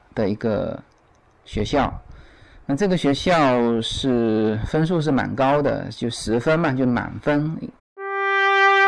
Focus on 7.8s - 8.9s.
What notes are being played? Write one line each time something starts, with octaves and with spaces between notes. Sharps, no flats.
G4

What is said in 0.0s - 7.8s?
的一个学校。那这个学校是分数是蛮高的，就十分嘛，就满分，